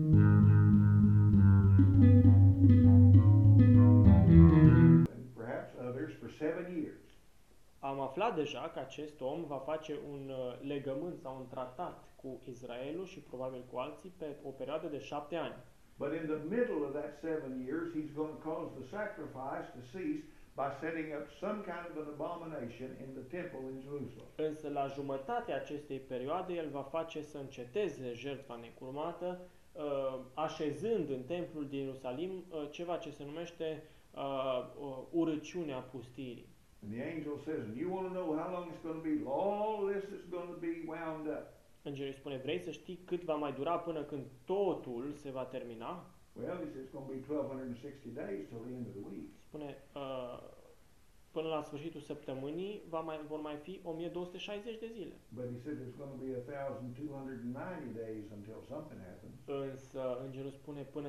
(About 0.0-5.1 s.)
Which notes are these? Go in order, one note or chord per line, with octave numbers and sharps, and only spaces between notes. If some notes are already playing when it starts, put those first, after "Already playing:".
Already playing: D#3
G#2
G#2
G#2
G#2
G2
G2
C#4
G2
B3
G2 C#4
G2
C#4
B3
G2
G#2 C#4
G#2
B3
G#2
E2 G3
E3
E2
D#3
B2
E3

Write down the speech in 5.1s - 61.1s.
and perhaps others for seven years. Am aflat deja că acest om va face un uh, legământ sau un tratat cu Israelul și probabil cu alții pe o perioadă de șapte ani. But in the middle of that seven years, he's going to cause the sacrifice to cease by setting up some kind of an abomination in the temple in Jerusalem. Însă la jumătatea acestei perioade el va face să înceteze jertfa necurmată, uh, așezând în templul din Ierusalim uh, ceva ce se numește uh, uh, urăciunea pustirii. And the angel says, and you want to know how long it's going to be? All this is going to be wound up. Îngerul îi spune, vrei să știi cât va mai dura până când totul se va termina? Well, he says it's going to be 1260 days till the end of the week. Spune, uh, până la sfârșitul săptămânii va mai, vor mai fi 1260 de zile. But he said there's going to be 1290 days until something happens. Însă îngerul spune, până